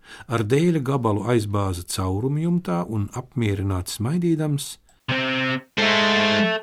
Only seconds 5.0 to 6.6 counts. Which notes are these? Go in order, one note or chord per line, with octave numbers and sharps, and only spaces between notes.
C3 C4
G#3 A4 C5 E5